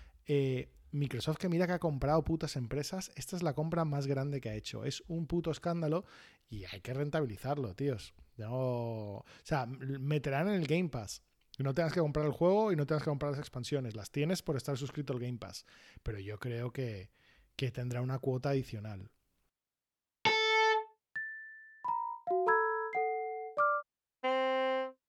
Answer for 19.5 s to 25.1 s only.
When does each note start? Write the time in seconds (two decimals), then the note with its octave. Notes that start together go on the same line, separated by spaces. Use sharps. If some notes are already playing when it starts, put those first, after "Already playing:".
20.26 A4
21.16 A6
21.85 A#5 B5
22.27 F#4 F5
22.46 A4 A#5 B5 E6 G#6
22.93 A4 F#5 C7
23.57 D5 D6 F6
24.24 C4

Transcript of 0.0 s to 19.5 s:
Eh, Microsoft que mira que ha comprado putas empresas, esta es la compra más grande que ha hecho. Es un puto escándalo y hay que rentabilizarlo, tíos. No, o sea, meterán en el Game Pass. No tengas que comprar el juego y no tengas que comprar las expansiones. Las tienes por estar suscrito al Game Pass. Pero yo creo que, que tendrá una cuota adicional.